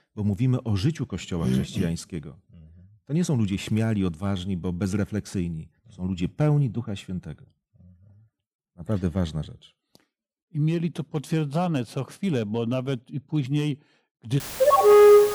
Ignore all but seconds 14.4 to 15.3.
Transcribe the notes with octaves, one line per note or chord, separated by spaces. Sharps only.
C5
D5
C#6
G5
G#4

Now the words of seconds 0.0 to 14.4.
bo mówimy o życiu Kościoła chrześcijańskiego. To nie są ludzie śmiali, odważni, bo bezrefleksyjni. To są ludzie pełni Ducha Świętego. Naprawdę ważna rzecz. I mieli to potwierdzane co chwilę, bo nawet i później, gdy